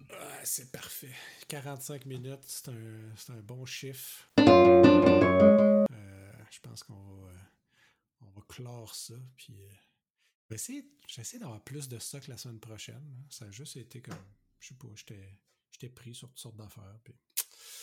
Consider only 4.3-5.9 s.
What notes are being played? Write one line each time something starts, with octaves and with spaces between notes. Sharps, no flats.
D4
F#2 F4
F#2
F3 D4
F#2 D4
F#2 C#5
G#3
G#3